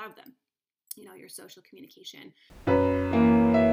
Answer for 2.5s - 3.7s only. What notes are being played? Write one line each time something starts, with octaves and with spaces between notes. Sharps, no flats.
F#2 B4
E3 A#3
E5